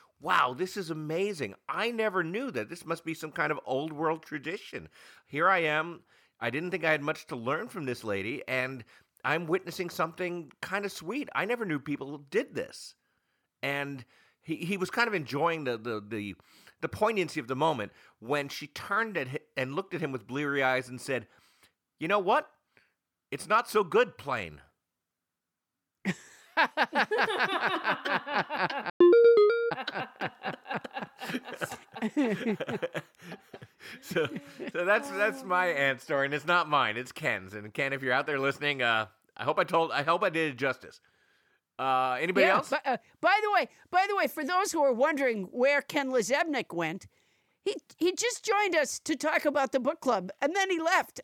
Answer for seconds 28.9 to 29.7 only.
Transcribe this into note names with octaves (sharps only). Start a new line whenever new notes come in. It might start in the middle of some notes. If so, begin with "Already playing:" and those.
F4
A#4
A#4
G#4
A#4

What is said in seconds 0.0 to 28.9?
wow, this is amazing. I never knew that. This must be some kind of old world tradition. Here I am. I didn't think I had much to learn from this lady, and I'm witnessing something kind of sweet. I never knew people did this. And he, he was kind of enjoying the, the, the, the poignancy of the moment when she turned at hi- and looked at him with bleary eyes and said, You know what? It's not so good plain.